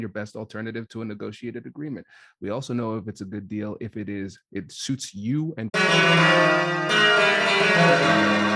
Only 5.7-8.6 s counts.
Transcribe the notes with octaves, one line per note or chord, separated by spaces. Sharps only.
F#3 G#3
E3 F#3
E3 F#3
D#3 F3
G#3 A#3
G3 A3
A#3
G3 A3
F#3 G#3
E3 F#3
C#3
G2